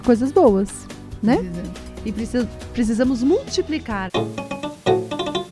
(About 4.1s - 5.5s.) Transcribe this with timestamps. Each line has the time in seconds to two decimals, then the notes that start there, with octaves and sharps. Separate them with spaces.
4.14 A2 G#3 C#4 F4
4.38 C#4
4.51 C#4
4.63 D4
4.86 A2 F3 A3 C#4 F#4
5.11 D4
5.19 F4
5.27 D4
5.35 F4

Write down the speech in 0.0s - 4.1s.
coisas boas, né? Precisamos. E precisa- precisamos multiplicar